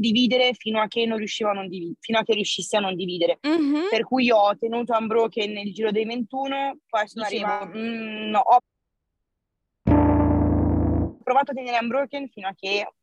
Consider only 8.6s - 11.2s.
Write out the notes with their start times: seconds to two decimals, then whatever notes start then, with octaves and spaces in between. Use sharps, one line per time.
9.87 A1 E2 D4